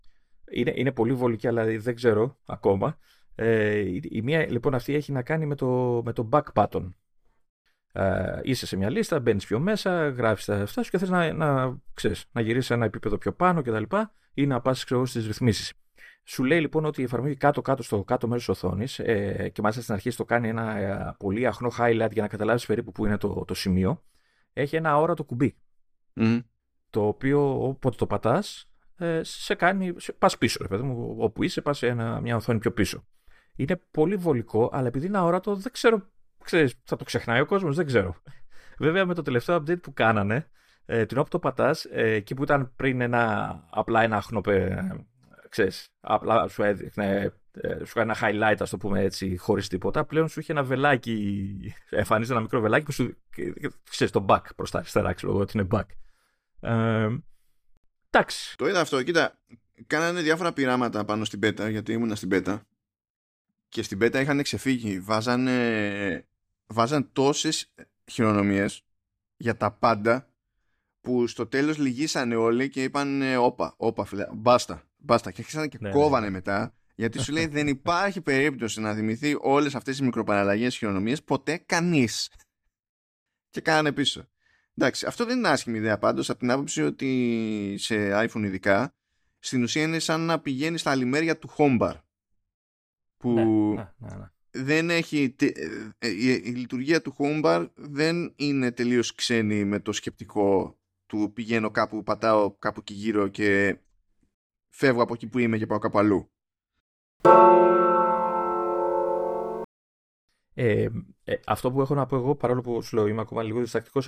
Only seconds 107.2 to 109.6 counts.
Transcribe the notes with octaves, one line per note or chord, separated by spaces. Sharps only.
F3 F#3 A3 E5